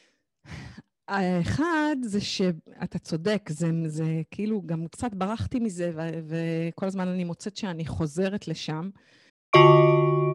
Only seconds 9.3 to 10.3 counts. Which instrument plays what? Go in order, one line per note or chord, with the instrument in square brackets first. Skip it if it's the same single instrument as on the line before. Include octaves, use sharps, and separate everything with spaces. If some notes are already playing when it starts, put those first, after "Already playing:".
[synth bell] D3 F4 F#4 D#5 C#6 D7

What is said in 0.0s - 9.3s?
האחד זה שאתה צודק, זה, זה כאילו, גם קצת ברחתי מזה, ו, וכל הזמן אני מוצאת שאני חוזרת לשם.